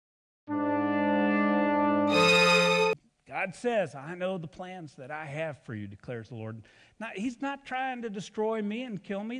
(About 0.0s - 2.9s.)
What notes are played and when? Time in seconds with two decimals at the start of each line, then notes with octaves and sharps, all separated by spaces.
0.50 G#2 D4
2.12 F3 A4 D#6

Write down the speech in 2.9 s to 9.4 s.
God says, I know the plans that I have for you, declares the Lord. Now, he's not trying to destroy me and kill me.